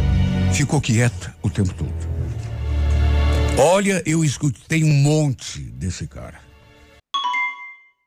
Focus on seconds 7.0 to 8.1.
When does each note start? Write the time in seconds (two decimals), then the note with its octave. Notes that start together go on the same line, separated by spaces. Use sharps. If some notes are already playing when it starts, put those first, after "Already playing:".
7.14 C#6
7.24 B5
7.33 C7